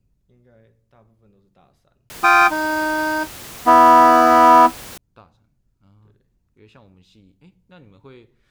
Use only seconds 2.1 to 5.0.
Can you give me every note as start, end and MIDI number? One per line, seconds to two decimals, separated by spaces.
2.24 2.47 65
2.24 2.47 79
2.24 2.47 87
2.51 3.23 63
3.66 4.66 59
3.66 4.66 64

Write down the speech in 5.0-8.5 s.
大三。啊，对，因为像我们系，哎、那你们会